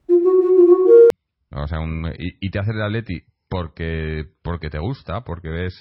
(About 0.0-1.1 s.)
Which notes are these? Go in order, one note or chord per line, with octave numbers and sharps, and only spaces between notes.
F4
F#4
F#4
F4
F4
F#4
A#4